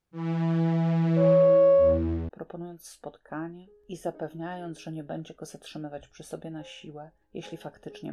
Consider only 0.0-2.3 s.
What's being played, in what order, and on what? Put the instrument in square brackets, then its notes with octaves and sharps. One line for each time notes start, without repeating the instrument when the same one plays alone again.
[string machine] E3
[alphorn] C#5
[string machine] E2